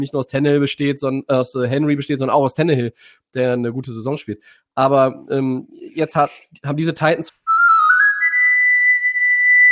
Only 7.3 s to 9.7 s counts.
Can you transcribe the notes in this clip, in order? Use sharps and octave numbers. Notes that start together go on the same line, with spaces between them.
E6
F6
E6
D#6
F#6
G#6
B6
B6
B6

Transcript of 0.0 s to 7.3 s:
nicht nur aus Tannehill besteht, sondern äh, aus äh, Henry besteht, sondern auch aus Tannehill, der eine gute Saison spielt. Aber ähm, jetzt hat, haben diese Titans